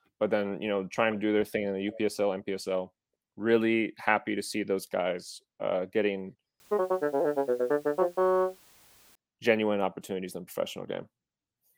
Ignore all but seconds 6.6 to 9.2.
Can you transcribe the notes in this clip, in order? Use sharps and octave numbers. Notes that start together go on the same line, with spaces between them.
G#3
F#3
F#3
D3
C#3
F3
D3
C#3
B2
B2
D3
D3
F#3
F3
F#3